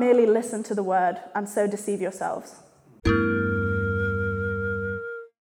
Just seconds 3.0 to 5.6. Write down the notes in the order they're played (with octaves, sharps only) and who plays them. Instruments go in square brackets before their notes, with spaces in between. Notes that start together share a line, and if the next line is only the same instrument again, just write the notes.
[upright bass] E2 G2 [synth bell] A3 B3 E4 [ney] A#4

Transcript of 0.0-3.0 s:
merely listen to the word and so deceive yourselves.